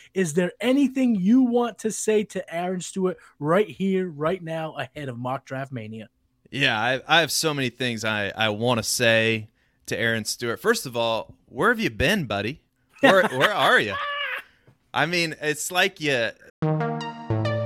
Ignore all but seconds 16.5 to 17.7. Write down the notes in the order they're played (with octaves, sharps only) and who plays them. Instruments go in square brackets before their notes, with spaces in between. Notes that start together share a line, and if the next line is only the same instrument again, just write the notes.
[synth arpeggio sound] D#3
A#3
A#5
A2
D5